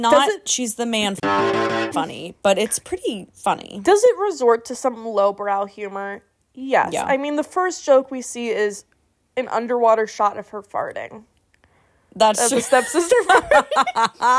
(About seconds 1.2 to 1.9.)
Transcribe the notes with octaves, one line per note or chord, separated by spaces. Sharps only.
G2
A2
A2
A2